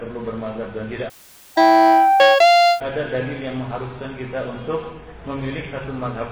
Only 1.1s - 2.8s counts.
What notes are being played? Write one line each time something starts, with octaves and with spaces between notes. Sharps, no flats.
E4 G5
C#5
F5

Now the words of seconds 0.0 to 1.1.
perlu bermazhab dan tidak